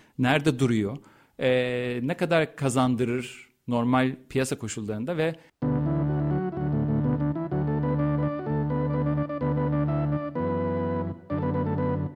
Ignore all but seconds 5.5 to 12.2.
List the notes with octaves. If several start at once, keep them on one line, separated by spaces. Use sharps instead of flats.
D2 B2 D3 B3
E3 E4
F#4
E4
F#3 F#4
E4
D2 D3 F#3 F#4
A2 A3
A2 A3
B2 B3
D3 D4
E3 E4
D2 D3 F#3 F#4
A3 A4
B3 B4
D4 D5
B4
D4 D5
F#4
D2 D3 A3 A4
B3 B4
D5
B3 B4
D4 D5
D4 D5
D4 D5
D2 D3 B3 B4
B3 B4
D4 D5
E4 E5
D4 D5
F#2 E3 B3 B4
F#2 D3 D4 D5
A4
B3 B4
B3 B4
A3 A4
B3 B4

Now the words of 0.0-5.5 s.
Nerede duruyor? Ee, ne kadar kazandırır normal piyasa koşullarında ve